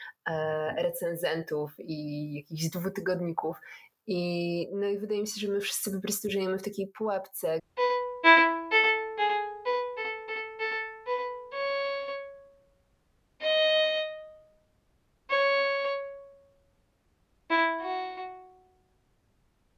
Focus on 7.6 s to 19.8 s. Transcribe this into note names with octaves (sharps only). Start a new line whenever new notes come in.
B4
E4
A4
G#4
B4
A4
A4
A4
B4
C#5
D#5
C#5
E4
F#4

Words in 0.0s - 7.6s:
e, recenzentów i jakichś dwutygodników. I, no i wydaje mi się, że my wszyscy po prostu żyjemy w takiej pułapce,